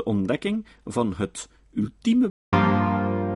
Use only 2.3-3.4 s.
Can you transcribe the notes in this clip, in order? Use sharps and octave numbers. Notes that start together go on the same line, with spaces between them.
G2 F3 A#3 F4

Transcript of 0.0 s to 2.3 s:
de ontdekking van het ultieme